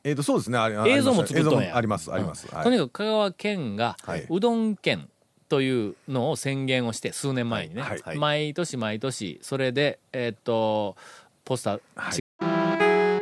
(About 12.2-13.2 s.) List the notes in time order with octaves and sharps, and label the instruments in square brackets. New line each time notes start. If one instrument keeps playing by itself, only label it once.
[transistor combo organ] E3 F3 G3 [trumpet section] E4
[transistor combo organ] F#3 [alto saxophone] G#4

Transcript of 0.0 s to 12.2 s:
えっと、そうですね。映像も作っとんや。あります、あります。はい。とにかく香川県が、はい。うどん県というのを宣言をして、数年前にね、はい。はい。毎年毎年、それで、えーっと、ポスター、はい。